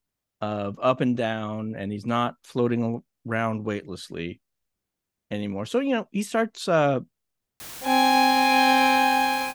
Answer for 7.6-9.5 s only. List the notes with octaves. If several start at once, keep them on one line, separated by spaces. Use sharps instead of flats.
C4 G#5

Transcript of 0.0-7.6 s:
of up and down and he's not floating around weightlessly anymore. So, you know, he starts uh,